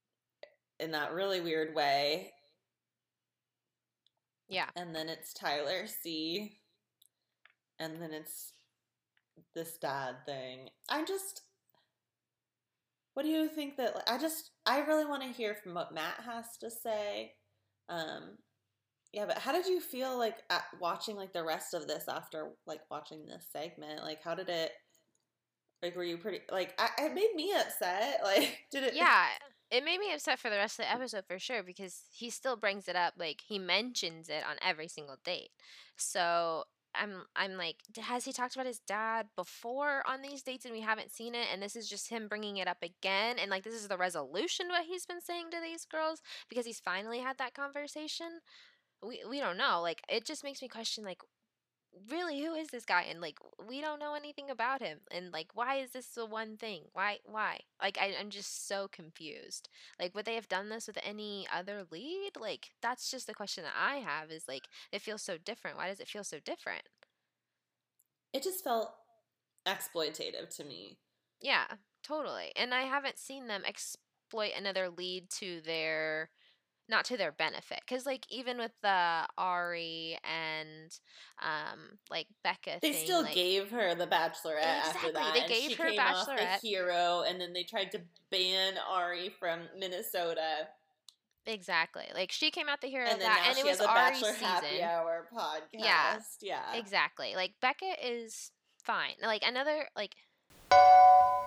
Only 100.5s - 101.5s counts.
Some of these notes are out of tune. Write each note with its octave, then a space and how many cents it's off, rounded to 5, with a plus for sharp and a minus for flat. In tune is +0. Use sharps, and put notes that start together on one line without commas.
D5 -35 F#5 +0 B5 +30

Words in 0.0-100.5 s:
in that really weird way. Yeah. And then it's Tyler C. And then it's this dad thing. I just what do you think that I just I really want to hear from what Matt has to say. Um yeah, but how did you feel like watching like the rest of this after like watching this segment? Like, how did it? Like, were you pretty like? I, it made me upset. Like, did it? Yeah, it made me upset for the rest of the episode for sure because he still brings it up. Like, he mentions it on every single date. So I'm I'm like, has he talked about his dad before on these dates and we haven't seen it? And this is just him bringing it up again. And like, this is the resolution to what he's been saying to these girls because he's finally had that conversation we we don't know. Like it just makes me question like really who is this guy? And like we don't know anything about him and like why is this the one thing? Why why? Like I, i'm just so confused. Like would they have done this with any other lead? Like that's just the question that i have is like it feels so different. Why does it feel so different? It just felt exploitative to me. Yeah totally and i haven't seen them exploit another lead to their not to their benefit because like even with the arie and um like becca they thing, still like, gave her the bachelorette after Exactly, that. they gave she her came off the Bachelorette. hero, and then they tried to ban Arie from Minnesota, exactly like she came out the hero and then that and it was has a arie's Bachelor season Happy Hour podcast. Yeah. yeah. exactly like becca is fine like another like